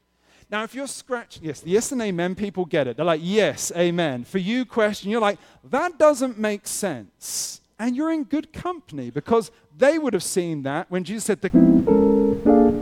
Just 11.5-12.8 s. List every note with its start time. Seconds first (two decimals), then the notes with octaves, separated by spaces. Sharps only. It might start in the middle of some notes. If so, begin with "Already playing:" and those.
11.53 F3 G#3 B3 C4 D#4 E4
11.87 G#3 C#4 A4 A#4
12.45 A#3 D4 G#4 A4 D5 F5